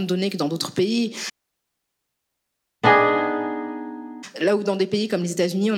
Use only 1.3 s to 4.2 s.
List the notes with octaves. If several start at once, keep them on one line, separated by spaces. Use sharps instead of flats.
B3 D4 D#4 G#4